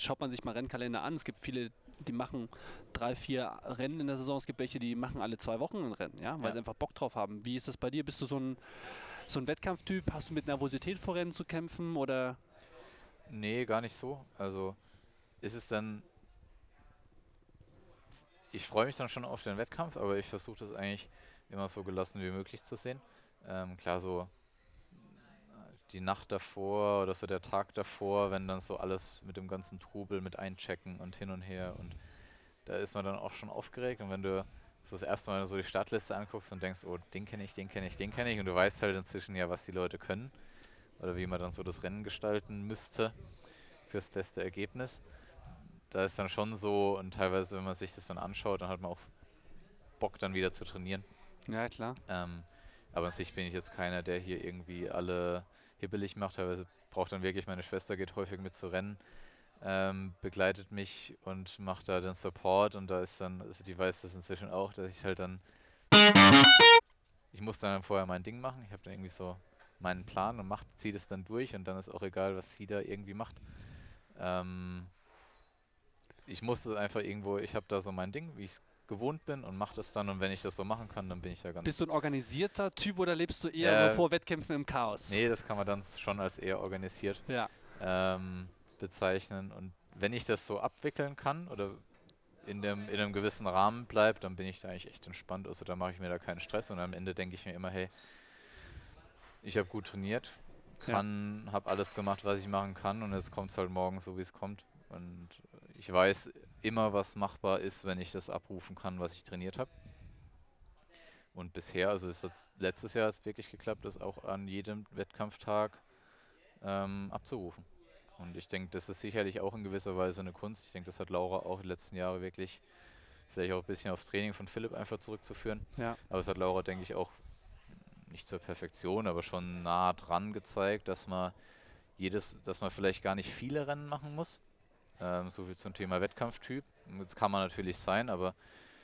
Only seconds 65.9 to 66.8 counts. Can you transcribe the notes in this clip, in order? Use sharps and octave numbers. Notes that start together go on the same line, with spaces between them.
G#3
G2
C#3
F#5
A#4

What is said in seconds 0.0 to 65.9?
schaut man sich mal Rennkalender an. Es gibt viele, die machen drei, vier Rennen in der Saison. Es gibt welche, die machen alle zwei Wochen ein Rennen, ja? weil ja. sie einfach Bock drauf haben. Wie ist das bei dir? Bist du so ein so ein Wettkampftyp? Hast du mit Nervosität vor Rennen zu kämpfen oder? Nee, gar nicht so. Also ist es dann. Ich freue mich dann schon auf den Wettkampf, aber ich versuche das eigentlich immer so gelassen wie möglich zu sehen. Ähm, klar, so die Nacht davor oder so der Tag davor, wenn dann so alles mit dem ganzen Trubel mit einchecken und hin und her und da ist man dann auch schon aufgeregt und wenn du so das erste Mal so die Startliste anguckst und denkst, oh, den kenne ich, den kenne ich, den kenne ich und du weißt halt inzwischen ja, was die Leute können oder wie man dann so das Rennen gestalten müsste fürs beste Ergebnis. Da ist dann schon so und teilweise, wenn man sich das dann anschaut, dann hat man auch Bock dann wieder zu trainieren. Ja, klar. Ähm, aber an sich bin ich jetzt keiner, der hier irgendwie alle hibbelig macht. Teilweise braucht dann wirklich, meine Schwester geht häufig mit zu rennen ähm, begleitet mich und macht da den Support und da ist dann, also die weiß das inzwischen auch, dass ich halt dann,